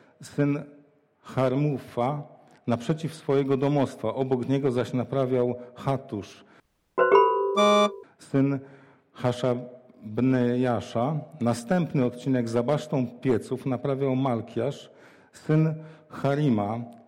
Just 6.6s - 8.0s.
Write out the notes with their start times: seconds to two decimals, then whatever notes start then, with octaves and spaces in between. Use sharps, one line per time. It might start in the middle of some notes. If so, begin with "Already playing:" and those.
6.98 F#4 B4 C5
7.12 G4 A4 B5
7.57 G#3 D6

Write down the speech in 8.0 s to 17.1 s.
syn Hashabnejasza. Następny odcinek za basztą pieców naprawiał Malkiasz, syn Harima